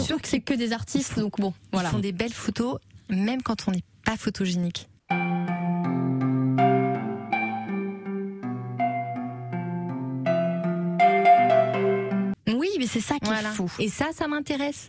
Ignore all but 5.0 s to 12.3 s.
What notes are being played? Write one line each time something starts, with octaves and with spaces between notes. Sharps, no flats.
F3 G5
F3
C3
C3
G3 F5
A2
A2 G5
G3
G3
B2
B2 F5
B2
F3
C3
F3 E5
F3
G3 F5
F5
B2
E5
G3 C5
G3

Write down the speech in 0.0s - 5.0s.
surtout que c'est que des artistes, donc bon, voilà. Ils font des belles photos, même quand on n'est pas photogénique.